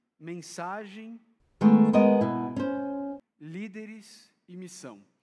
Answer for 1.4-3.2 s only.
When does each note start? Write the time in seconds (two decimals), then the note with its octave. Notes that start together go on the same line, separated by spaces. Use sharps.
1.61 D#3 G#3 A3 B3 G5
1.93 G#3 B3 A#4 D#5
2.21 B2 E4
2.56 C#4 C5